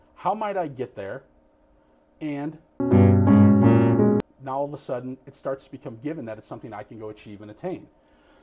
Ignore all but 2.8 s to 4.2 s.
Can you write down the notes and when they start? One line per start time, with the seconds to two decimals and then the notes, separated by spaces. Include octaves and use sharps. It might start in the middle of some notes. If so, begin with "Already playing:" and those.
Already playing: B2 C#4
2.91 G2 B2
3.27 G#2 C#4
3.62 A#2 C#4
3.99 G#3